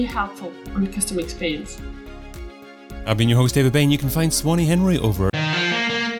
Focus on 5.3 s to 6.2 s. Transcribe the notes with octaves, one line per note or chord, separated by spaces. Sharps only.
D#3
F3
A#3
A#3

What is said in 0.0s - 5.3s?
helpful on the customer experience. I've been your host, David Bain. You can find Swanny Henry over